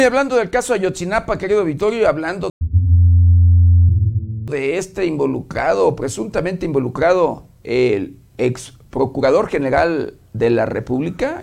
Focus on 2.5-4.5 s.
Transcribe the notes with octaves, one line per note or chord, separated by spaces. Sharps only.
E2
G2
F2
A2
G2
A2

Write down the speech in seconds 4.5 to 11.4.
de este involucrado, presuntamente involucrado, el ex procurador general de la República,